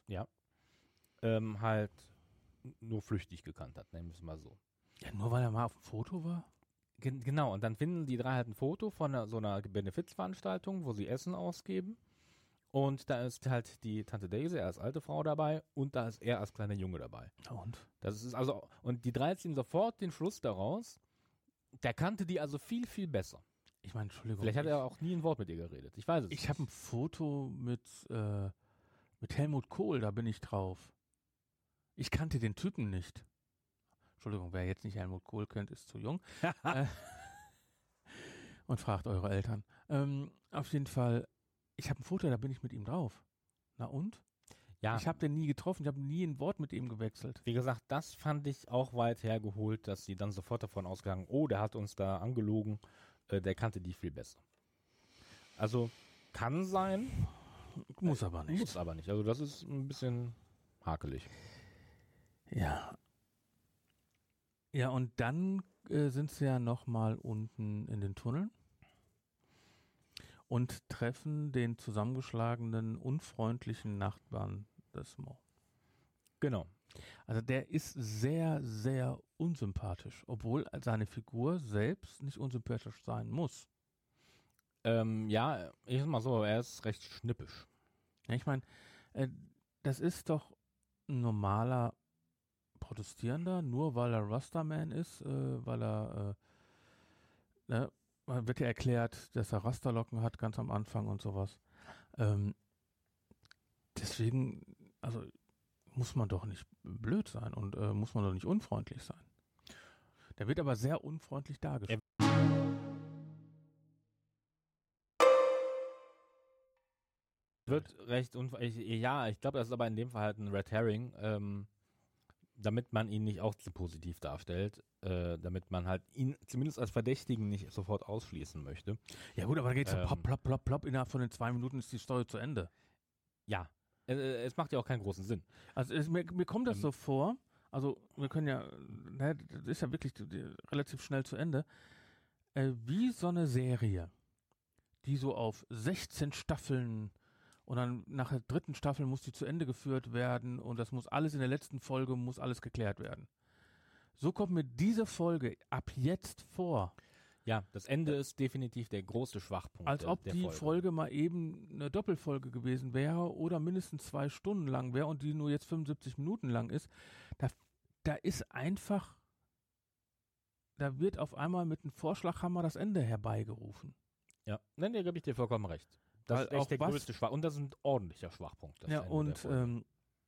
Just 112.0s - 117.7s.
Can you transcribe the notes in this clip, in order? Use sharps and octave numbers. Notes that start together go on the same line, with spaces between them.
A2 D#3 C#4
C5 D5